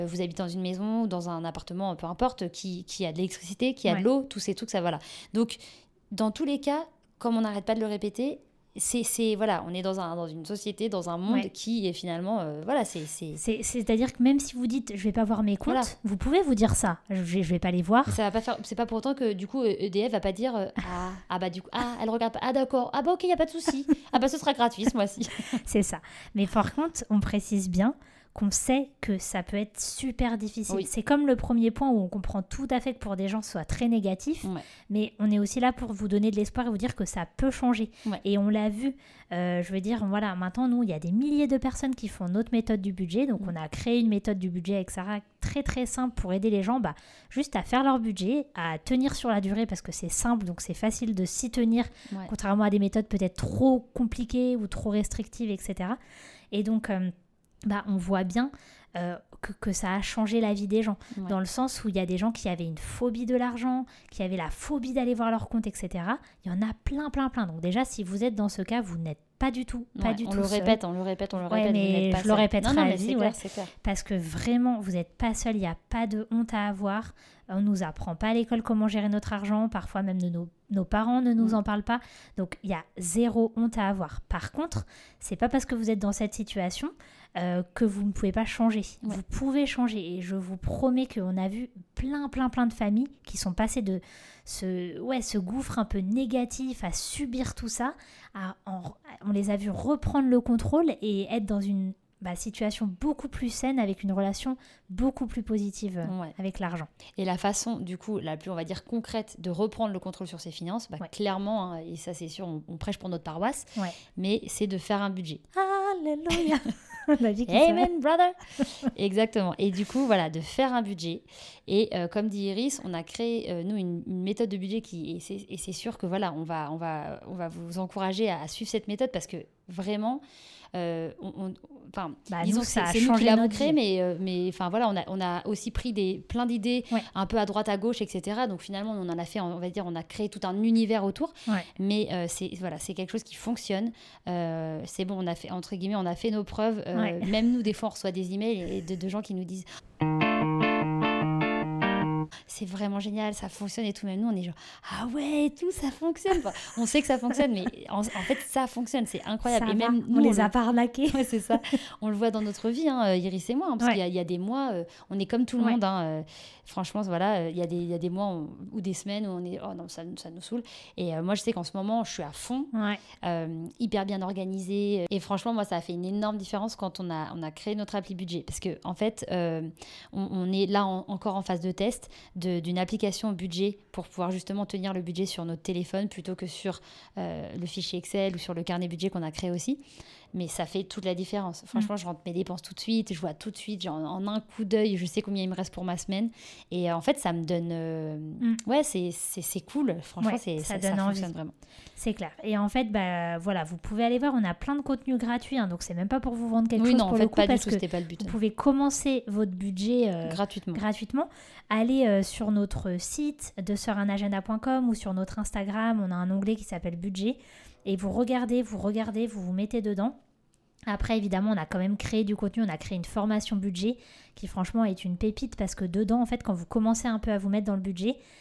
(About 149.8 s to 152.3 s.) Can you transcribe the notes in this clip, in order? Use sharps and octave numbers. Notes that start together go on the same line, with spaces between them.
D#3
A3 D4 F4 A4
D#3
A3 D4 F4 A4
D#3
A3 D4 F4 A4
D#3
A3 D4 F4 A4
D#3
G3 A#3 D#4 G4
D#3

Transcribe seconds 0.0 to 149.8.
vous habitez dans une maison, ou dans un appartement, peu importe, qui, qui a de l'électricité, qui a Ouais. de l'eau, tous ces trucs, ça voilà. Donc, dans tous les cas, comme on n'arrête pas de le répéter, c'est, c'est- voilà, on est dans, un, dans une société, dans un monde Ouais. qui est finalement, euh, voilà, c'est, c'est, C'est- C'est-à-dire que même si vous dites je vais pas voir mes comptes, Voilà. vous pouvez vous dire ça. Je je vais pas les voir. Ça va pas faire. C'est pas pour autant que du coup EDF va pas dire euh, ah ah bah du coup ah elle regarde pas ah d'accord ah bah ok y a pas de souci ah bah ce sera gratuit ce mois-ci. C'est ça. Mais par contre, on précise bien qu'on sait que ça peut être super difficile. Oui. C'est comme le premier point où on comprend tout à fait que pour des gens, ce soit très négatif. Ouais. Mais on est aussi là pour vous donner de l'espoir et vous dire que ça peut changer. Ouais. Et on l'a vu. euh, je veux dire, voilà, maintenant, nous, il y a des milliers de personnes qui font notre méthode du budget. Donc, Mm. on a créé une méthode du budget avec Sarah très, très simple pour aider les gens bah, juste à faire leur budget, à tenir sur la durée parce que c'est simple, donc c'est facile de s'y tenir, Ouais. contrairement à des méthodes peut-être trop compliquées ou trop restrictives, etc. Et donc, euh, bah, on voit bien euh, que, que ça a changé la vie des gens, Ouais. dans le sens où il y a des gens qui avaient une phobie de l'argent, qui avaient la phobie d'aller voir leur compte, etc. Il y en a plein, plein, plein. Donc déjà, si vous êtes dans ce cas, vous n'êtes pas du tout, pas Ouais, du on tout le seul. répète, on le répète, on le répète. mais pas je le répéterai Non, non, à mais vie, c'est ouais. clair, c'est clair. Parce que vraiment, vous n'êtes pas seul, il n'y a pas de honte à avoir. On nous apprend pas à l'école comment gérer notre argent, parfois même de nos, nos parents ne nous Mm. en parlent pas. Donc il y a zéro honte à avoir. Par contre, c'est pas parce que vous êtes dans cette situation euh, que vous ne pouvez pas changer. Ouais. Vous pouvez changer et je vous promets qu'on a vu plein, plein, plein de familles qui sont passées de ce, ouais, ce gouffre un peu négatif à subir tout ça. à- en- on les a vus reprendre le contrôle et être dans une bah, situation beaucoup plus saine avec une relation beaucoup plus positive euh, Ouais. avec l'argent. Et la façon, du coup, la plus, on va dire, concrète de reprendre le contrôle sur ses finances, bah, Ouais. clairement, hein, et ça c'est sûr, on, on prêche pour notre paroisse, Ouais. mais c'est de faire un budget. Alléluia Vie qui se- Amen, brother Exactement. Et du coup, voilà, de faire un budget. Et euh, comme dit Iris, on a créé, euh, nous, une, une méthode de budget qui... Et c'est et c'est sûr que, voilà, on va, on, va, on va vous encourager à, à suivre cette méthode parce que, vraiment... euh, on, on- enfin, Bah, disons nous, que c'est nous qui l'avons créé, mais, euh, mais enfin voilà, on a, on a aussi pris des, plein d'idées Ouais. un peu à droite, à gauche, etc. Donc finalement, on en a fait, on va dire, on a créé tout un univers autour. Ouais. Mais euh, c'est voilà, c'est quelque chose qui fonctionne. Euh, c'est bon, on a fait entre guillemets, on a fait nos preuves. Ouais. Même nous, des fois, on reçoit des emails et de, de gens qui nous disent